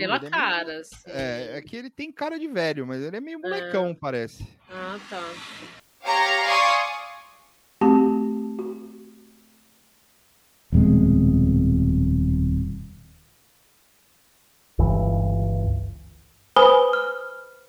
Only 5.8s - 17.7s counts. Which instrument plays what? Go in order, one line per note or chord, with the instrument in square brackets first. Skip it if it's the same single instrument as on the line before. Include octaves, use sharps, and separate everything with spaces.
[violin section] G4 C#5 F5 A#5
D5 F5 G#5 C6 C#6 D#6
[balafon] A3 C4 F#4 G4 A5
F#4
[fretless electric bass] D#1 F2 B2 G#3
[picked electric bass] G1 C#2 G2 E3
[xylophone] B4 C5 G#5 B5 D#6 G7
F6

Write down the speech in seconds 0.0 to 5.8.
Pela Ele é meio- cara. É, é que ele tem cara de velho, mas ele é meio molecão, parece. Ah, tá.